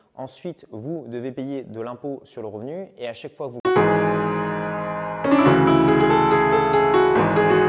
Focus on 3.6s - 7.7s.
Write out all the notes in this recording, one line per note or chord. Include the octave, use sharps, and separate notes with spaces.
F#4
G#1 G#2 E3 G#4
C#4
D4
E4
D2 C#3 E3 F#4
E4
G#4
G#4
A4
G#4
A4
G#4
F#4
G#1 G#2 E3
G#4
F#4